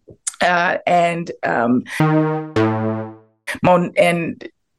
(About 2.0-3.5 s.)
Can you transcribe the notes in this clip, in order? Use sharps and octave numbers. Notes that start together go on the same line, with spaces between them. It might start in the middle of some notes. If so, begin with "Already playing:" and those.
Already playing: D#3
A2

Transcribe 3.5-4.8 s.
Mon- and